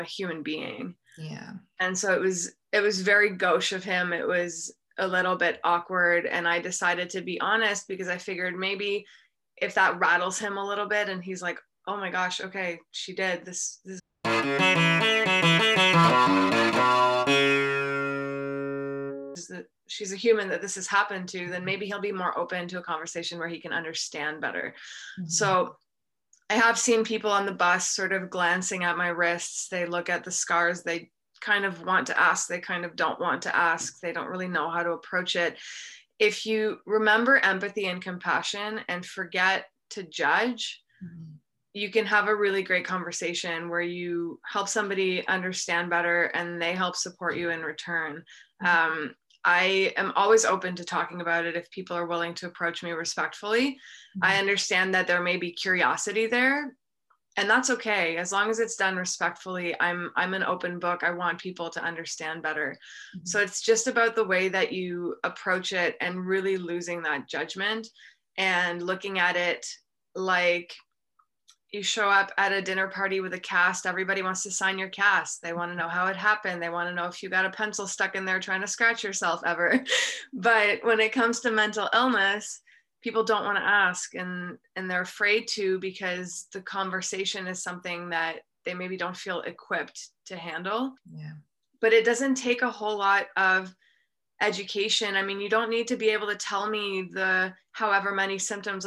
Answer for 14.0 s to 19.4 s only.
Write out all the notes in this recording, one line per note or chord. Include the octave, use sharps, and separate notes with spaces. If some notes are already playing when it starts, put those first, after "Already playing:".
A2
C#3
F#3
E3
A3
F#3
E3
A3
F#3
E3
A2
B2
F#2
A2
A2
B2
C#3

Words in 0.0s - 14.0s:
human being. Yeah. And so it was it was very gauche of him. It was a little bit awkward and I decided to be honest because I figured maybe if that rattles him a little bit and he's like, "Oh my gosh, okay, she did. This this